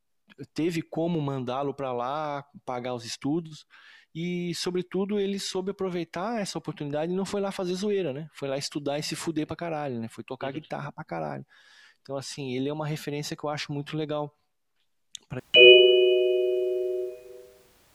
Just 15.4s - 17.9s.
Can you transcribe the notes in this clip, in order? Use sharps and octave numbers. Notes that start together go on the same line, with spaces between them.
F#4 G4 B4 D#5 D#7 F#7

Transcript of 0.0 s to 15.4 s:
teve como mandá-lo para lá, pagar os estudos e, sobretudo, ele soube aproveitar essa oportunidade e não foi lá fazer zoeira, né? Foi lá estudar e se fuder pra caralho, né? Foi tocar uhum. guitarra pra caralho. Então, assim, ele é uma referência que eu acho muito legal pra